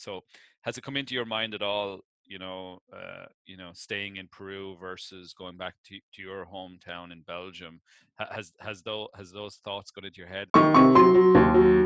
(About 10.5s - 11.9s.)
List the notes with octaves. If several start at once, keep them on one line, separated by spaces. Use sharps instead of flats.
D#3 C#6
C3 C#6
F#3 C6
F#3
D#2
F#3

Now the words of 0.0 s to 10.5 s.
So, has it come into your mind at all? You know, uh, you know, staying in Peru versus going back to, to your hometown in Belgium. Has has those has those thoughts gone into your head?